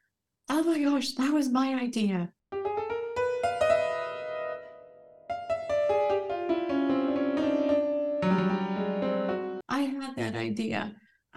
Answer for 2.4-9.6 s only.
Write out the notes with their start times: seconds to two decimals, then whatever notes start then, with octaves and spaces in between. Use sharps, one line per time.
2.52 G4
2.65 G#4
2.77 A4
2.90 A#4
3.16 B4
3.43 F5
3.61 D#5
3.70 E5
5.30 F5
5.50 E5
5.69 D5
5.89 G#4
6.10 G4
6.30 F4
6.49 E4
6.69 C#4
6.89 C4
7.08 D4
7.16 C#4
7.37 D#4
7.43 D4
7.69 D4
8.22 F#3
8.30 G3
8.38 F#3
8.50 G3
8.76 G#3
9.02 C4
9.29 F#4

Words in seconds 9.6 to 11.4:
I had that idea.